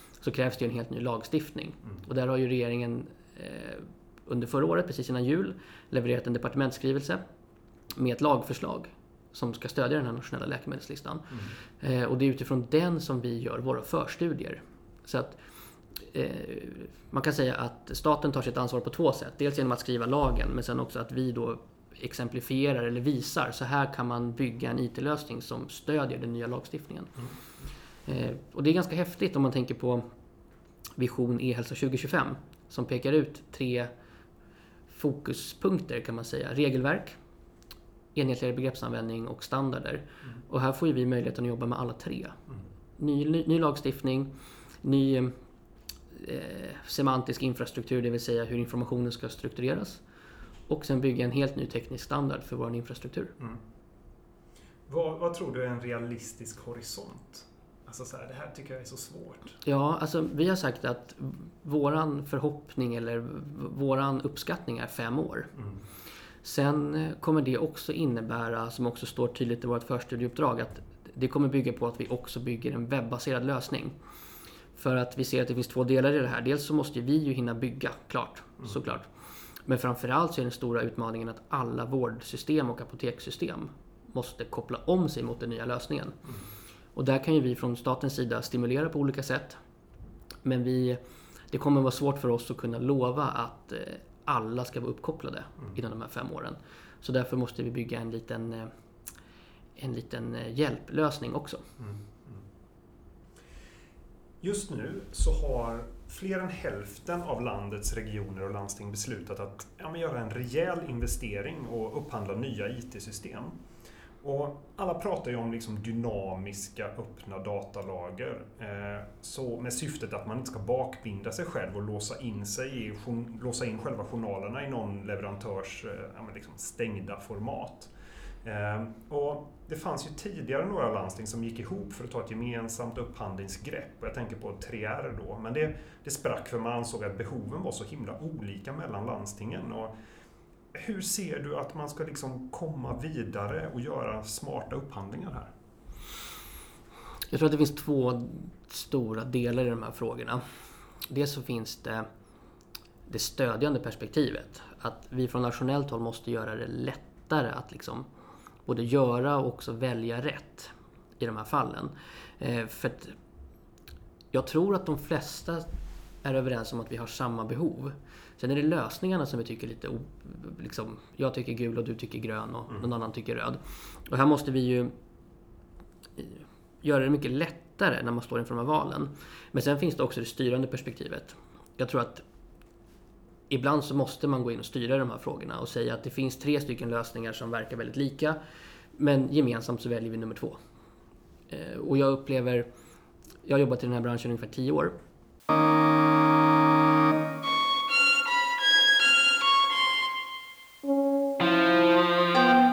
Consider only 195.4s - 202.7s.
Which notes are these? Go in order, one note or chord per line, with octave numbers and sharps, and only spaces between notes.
D#3 A#3 C#4 D#5 D6
C#6
F6
B5
G#6
F6
C#6
C6
C#4
F3 E4
B3 G5